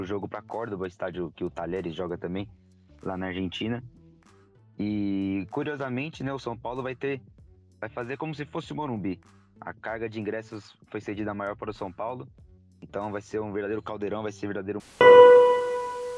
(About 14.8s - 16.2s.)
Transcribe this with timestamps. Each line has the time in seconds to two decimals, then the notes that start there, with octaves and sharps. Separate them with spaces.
15.01 B4